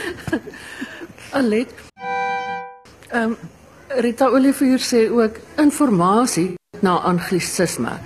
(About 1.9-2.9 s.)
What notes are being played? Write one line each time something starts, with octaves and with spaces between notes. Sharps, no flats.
B4 G5